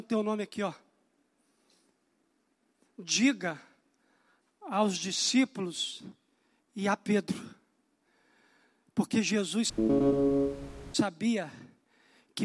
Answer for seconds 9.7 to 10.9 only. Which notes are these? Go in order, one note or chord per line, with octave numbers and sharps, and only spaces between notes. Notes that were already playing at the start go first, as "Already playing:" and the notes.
A2
C#3
C#3
C#3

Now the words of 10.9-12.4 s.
sabia que